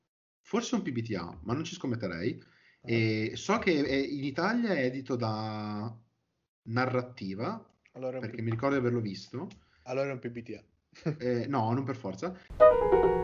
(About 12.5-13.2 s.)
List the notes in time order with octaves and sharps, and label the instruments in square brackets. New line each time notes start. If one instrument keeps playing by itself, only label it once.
[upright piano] B4 [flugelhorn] D#5
[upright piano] A#4
G#4
F#4 A#4
F#4 A#4